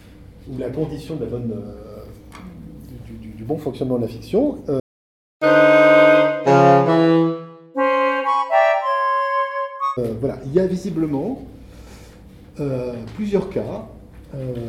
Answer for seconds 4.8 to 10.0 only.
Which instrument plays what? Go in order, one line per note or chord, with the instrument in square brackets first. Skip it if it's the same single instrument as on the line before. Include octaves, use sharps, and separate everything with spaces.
[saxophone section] D3 D#4 B4 C5
C#3 F3
E3
[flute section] C#4 C5
G#5 B5 C#6
D5 E5 G5 A#5
C#5 C6
C#6 D#6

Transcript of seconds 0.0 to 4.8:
ou la condition euh, du, bon fonctionnement de la fiction.